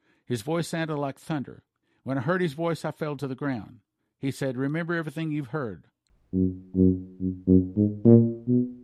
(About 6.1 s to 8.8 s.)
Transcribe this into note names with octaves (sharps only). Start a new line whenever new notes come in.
F#2
F#2
F#2
F#2
G#2
A#2
B2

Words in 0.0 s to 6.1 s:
His voice sounded like thunder. When I heard his voice, I fell to the ground. He said, Remember everything you've heard,